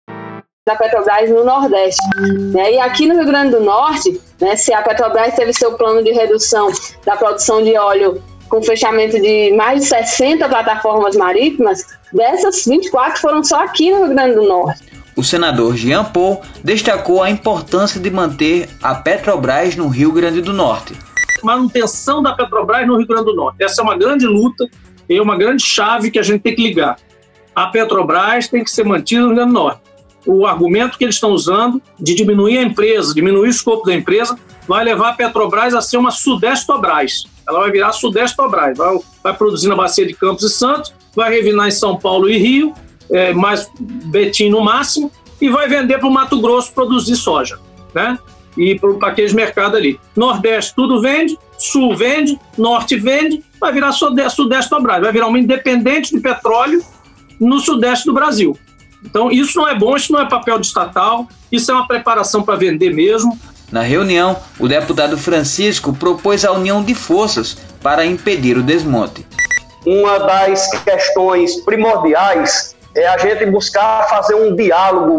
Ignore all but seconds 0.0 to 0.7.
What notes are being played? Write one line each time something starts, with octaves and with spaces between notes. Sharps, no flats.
A2 E3 G3 A#4